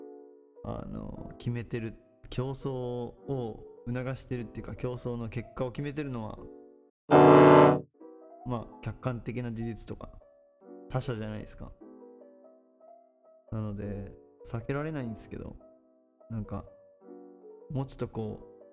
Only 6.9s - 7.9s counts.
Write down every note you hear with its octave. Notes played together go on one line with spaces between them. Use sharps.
F#2 B2 D3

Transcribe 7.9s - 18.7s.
まあ客観的な事実とか他者じゃないですか。なので避けられないんですけどなんかもうちょっとこ